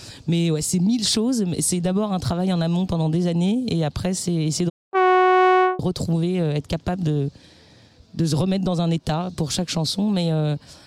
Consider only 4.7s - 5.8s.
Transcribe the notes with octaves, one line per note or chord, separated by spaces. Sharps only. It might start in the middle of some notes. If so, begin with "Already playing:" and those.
F#4